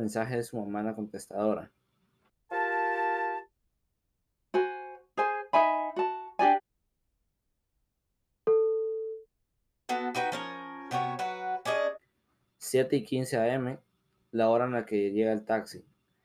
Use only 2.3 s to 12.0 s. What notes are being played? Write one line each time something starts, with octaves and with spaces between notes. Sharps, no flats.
F4 G4 A#4 A5
F#4 C5 G#5
G#4 C5 G#5
D#4 E5 G#5 B5
F#4 A5
D4 G4 D5 G#5
A4
B3 F#4 A4
D#4 F#4 B4 G5
F3 C#4 A#4
C3 B3 F#4 C#5
F#3 F#4 B4
C#4 D4 G#4 D#5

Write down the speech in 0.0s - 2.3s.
mensaje de su mamá la contestadora.